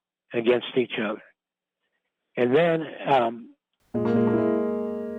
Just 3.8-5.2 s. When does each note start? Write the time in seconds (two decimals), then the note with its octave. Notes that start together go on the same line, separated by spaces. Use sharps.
3.94 A#2 G#3
4.05 A#3
4.13 A#2 G#3
4.27 A#3
4.33 G#3 E4